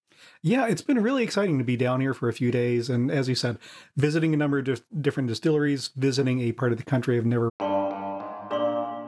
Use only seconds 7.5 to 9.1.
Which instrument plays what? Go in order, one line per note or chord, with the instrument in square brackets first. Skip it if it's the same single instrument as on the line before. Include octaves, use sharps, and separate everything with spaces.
[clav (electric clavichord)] G2 [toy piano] D4 G#4 D5 F5 C6
[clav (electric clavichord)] G2
G#2
[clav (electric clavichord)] A#2 [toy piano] D4 G#4 D5 F5 C6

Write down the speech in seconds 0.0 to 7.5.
Yeah, it's been really exciting to be down here for a few days. And as you said, visiting a number of di- different distilleries, visiting a part of the country I've never